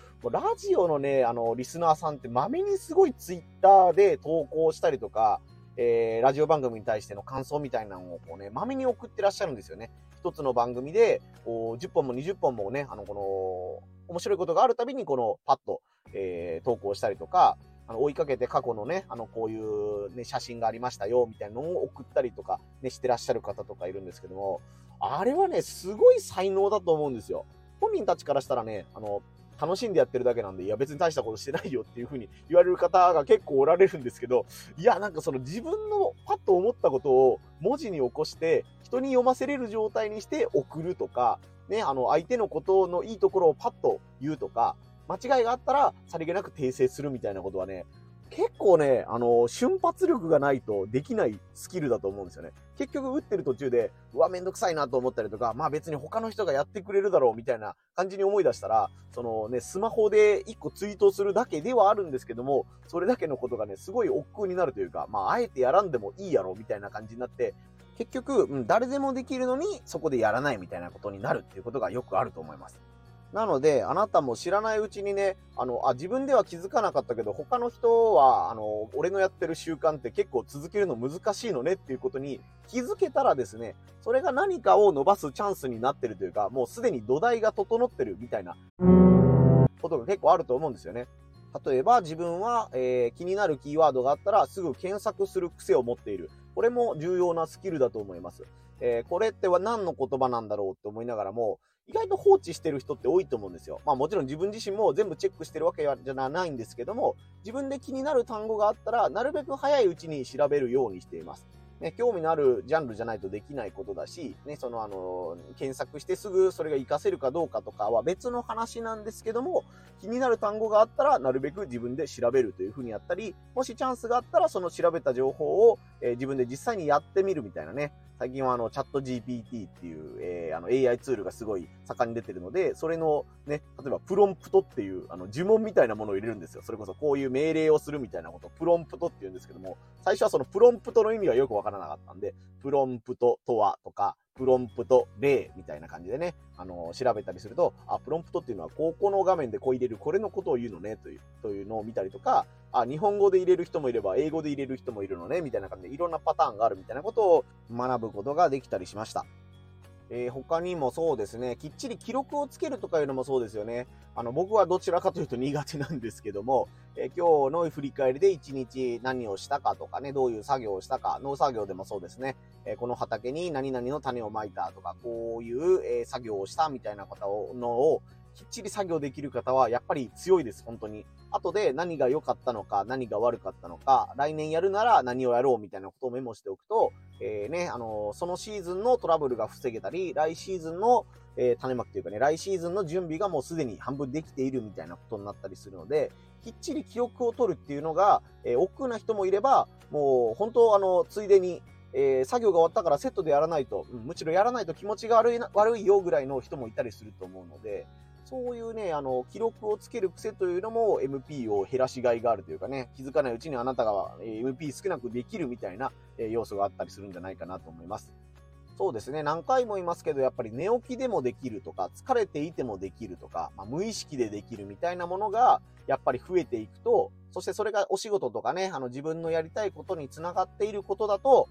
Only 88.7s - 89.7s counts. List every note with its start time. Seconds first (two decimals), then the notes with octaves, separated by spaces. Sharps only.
88.83 E2 C3 F#3